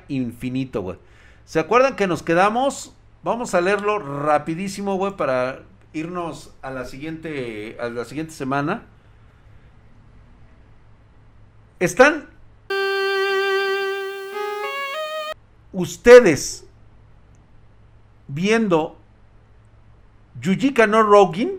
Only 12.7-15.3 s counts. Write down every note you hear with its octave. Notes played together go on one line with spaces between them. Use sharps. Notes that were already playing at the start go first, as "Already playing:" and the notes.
Already playing: G4
G#4
C#5
D#5